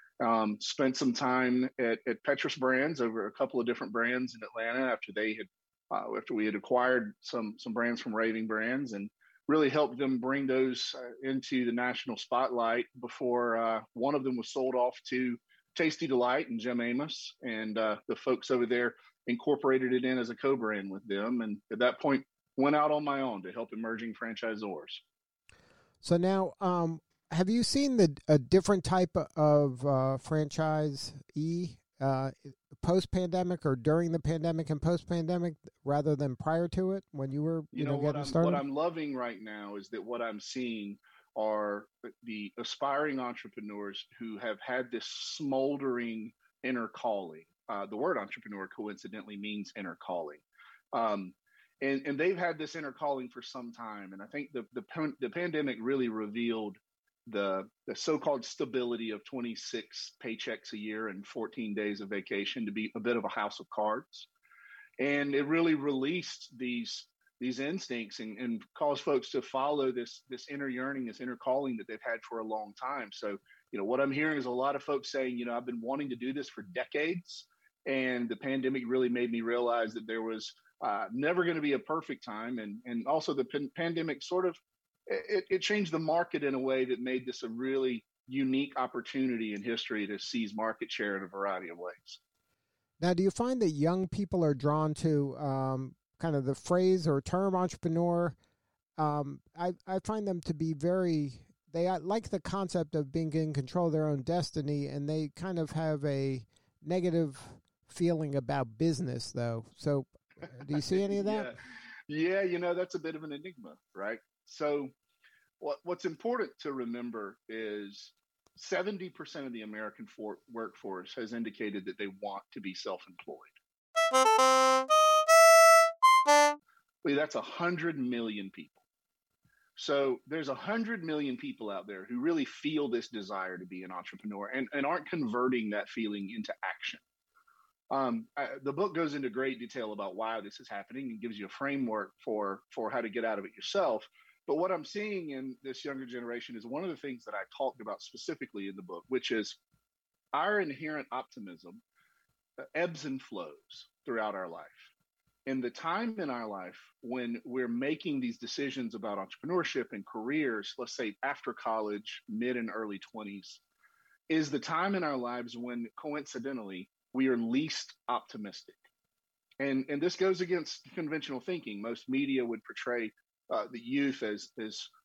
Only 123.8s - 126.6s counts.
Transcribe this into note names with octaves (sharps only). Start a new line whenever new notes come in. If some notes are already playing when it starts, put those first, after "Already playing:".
E5
C4
A4
C4
D#5
E5
C6
D4